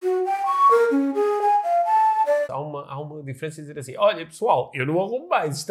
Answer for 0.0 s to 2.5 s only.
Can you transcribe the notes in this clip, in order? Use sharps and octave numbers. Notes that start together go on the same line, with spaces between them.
F#4
G5
C#6
A#4
C#4
G#4
G#5
F5
A5
D5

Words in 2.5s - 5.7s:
Há uma, há uma diferença em dizer assim: olha, pessoal, eu não arrumo mais isto